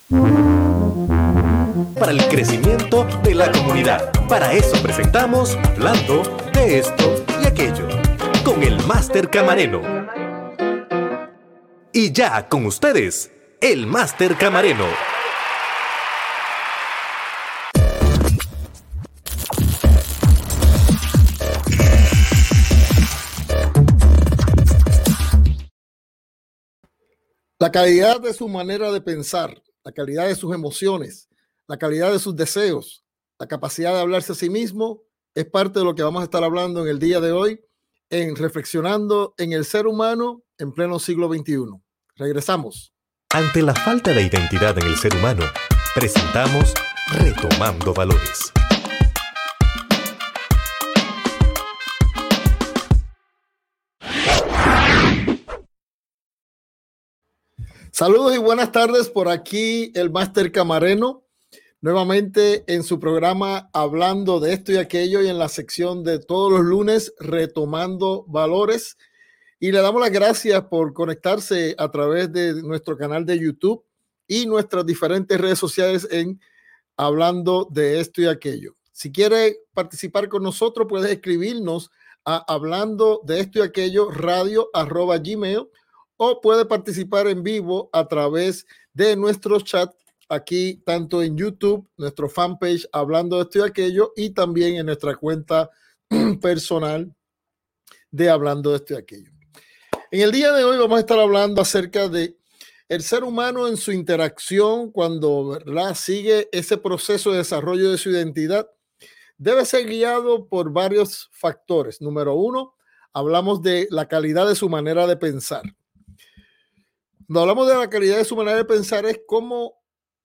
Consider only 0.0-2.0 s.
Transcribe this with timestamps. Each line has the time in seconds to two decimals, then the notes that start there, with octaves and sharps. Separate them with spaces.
0.11 F2 C4
0.22 A2
0.27 D4
0.33 G#2
0.44 F2
0.76 G#3
0.92 F3
1.08 E2 E3
1.19 G#3
1.24 F3
1.34 F2
1.41 E2
1.49 A3
1.57 B3
1.65 A3
1.73 F3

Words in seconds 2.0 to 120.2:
para el crecimiento de la comunidad. Para eso presentamos Hablando de esto y aquello, con el Máster Camareno. Y ya con ustedes, el Máster Camareno. La calidad de su manera de pensar, la calidad de sus emociones, la calidad de sus deseos, la capacidad de hablarse a sí mismo es parte de lo que vamos a estar hablando en el día de hoy en Reflexionando en el Ser Humano en pleno siglo XXI. Regresamos. Ante la falta de identidad en el ser humano, presentamos Retomando Valores. Saludos y buenas tardes por aquí el Máster Camareno, nuevamente en su programa hablando de esto y aquello y en la sección de todos los lunes retomando valores. Y le damos las gracias por conectarse a través de nuestro canal de YouTube y nuestras diferentes redes sociales en hablando de esto y aquello. Si quiere participar con nosotros, puede escribirnos a hablando de esto y aquello radio arroba gmail o puede participar en vivo a través de nuestro chat aquí, tanto en YouTube, nuestro fanpage hablando de esto y aquello, y también en nuestra cuenta personal de hablando de esto y aquello. En el día de hoy vamos a estar hablando acerca de el ser humano en su interacción cuando ¿verdad? sigue ese proceso de desarrollo de su identidad. Debe ser guiado por varios factores. Número uno, hablamos de la calidad de su manera de pensar. Cuando hablamos de la calidad de su manera de pensar es cómo